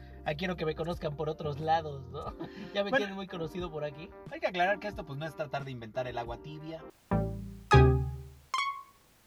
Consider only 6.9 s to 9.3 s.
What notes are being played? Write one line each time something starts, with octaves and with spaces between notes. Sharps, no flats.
A1 G3
D2 C3 G4 G#5 D#6
C6 C#6